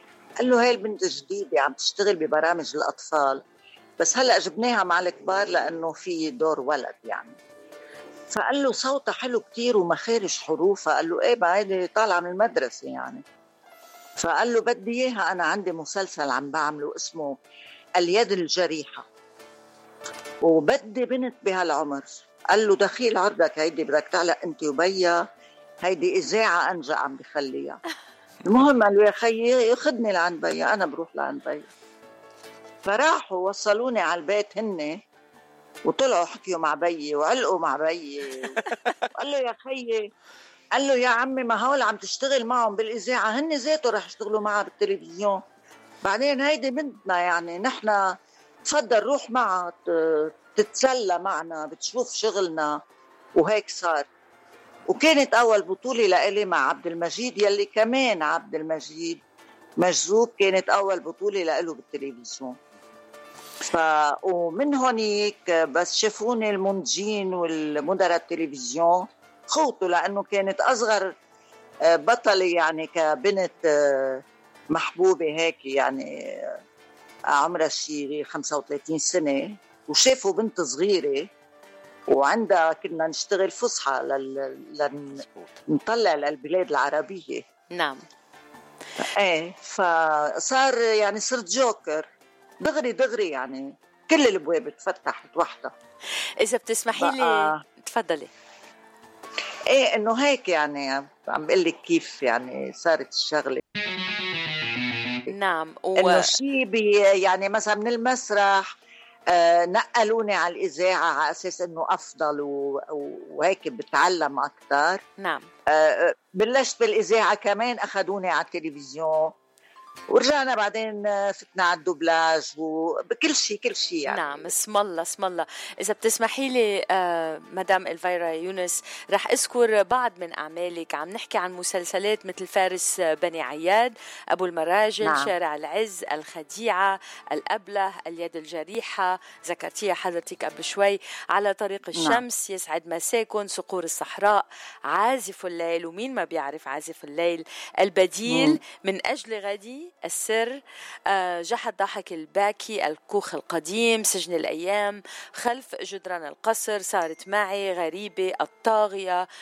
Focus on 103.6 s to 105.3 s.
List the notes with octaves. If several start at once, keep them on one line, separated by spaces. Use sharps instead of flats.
G#3
F#3
F#3
G#3
F#3
E3
D#3
A#2
B2
A#2
B2